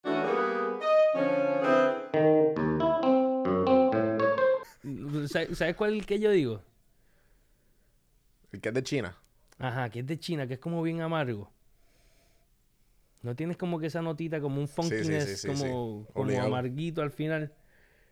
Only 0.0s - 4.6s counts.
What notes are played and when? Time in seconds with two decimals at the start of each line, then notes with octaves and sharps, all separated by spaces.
0.06 E3 A3 C#4 D4 F#4
0.24 G3 A#3 B3 G#4
0.81 D#5
1.14 D3 F3 C#4
1.61 D3 C4 E4 G#4 B4
2.14 D#3
2.56 D#2
2.80 E4
3.03 C4
3.45 F#2
3.67 C4
3.92 A2
4.20 C#5
4.38 C5